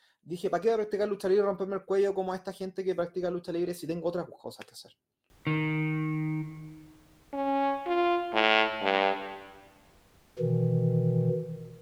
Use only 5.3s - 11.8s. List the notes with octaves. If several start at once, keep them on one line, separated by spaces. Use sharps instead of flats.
D#3
C#4
F4
A2
G2
B2 D#3 E3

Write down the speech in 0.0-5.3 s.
dije, ¿para qué voy a practicar lucha libre y romperme el cuello como a esta gente que practica lucha libre si tengo otras cosas que hacer?